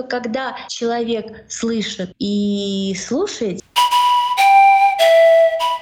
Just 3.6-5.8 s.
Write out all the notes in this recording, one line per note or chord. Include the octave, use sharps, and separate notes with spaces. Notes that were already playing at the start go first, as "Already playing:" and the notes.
B5
B5
G5
E5
B5